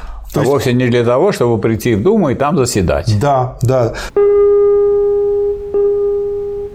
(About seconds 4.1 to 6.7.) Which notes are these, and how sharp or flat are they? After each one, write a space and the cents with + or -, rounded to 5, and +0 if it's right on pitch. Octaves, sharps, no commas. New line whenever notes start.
G#4 -35
G#4 -40